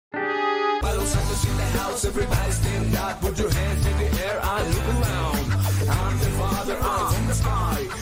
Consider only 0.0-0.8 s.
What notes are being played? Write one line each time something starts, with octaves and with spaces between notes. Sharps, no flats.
D4 G4 G#4